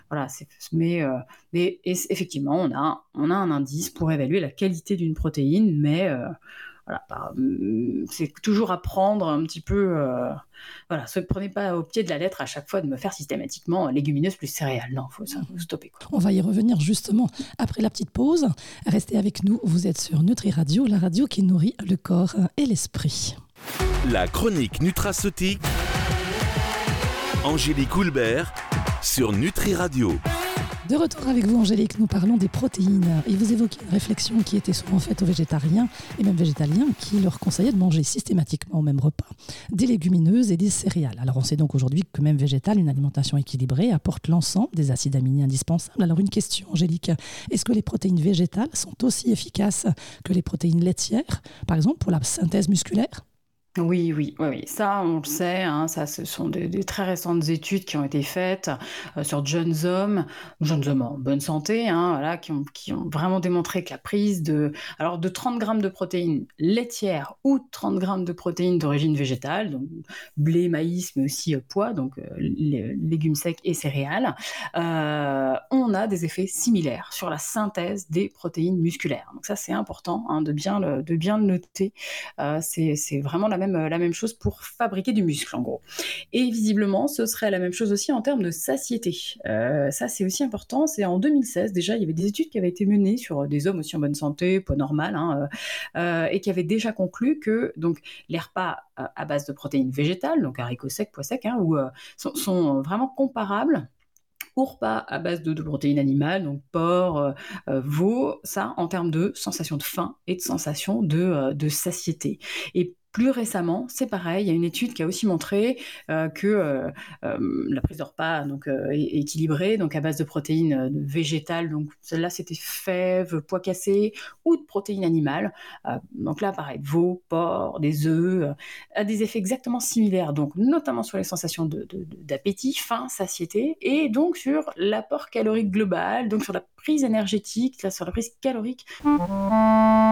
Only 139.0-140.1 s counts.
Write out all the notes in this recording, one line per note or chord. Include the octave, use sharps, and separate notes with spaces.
D4
F3
G3
A3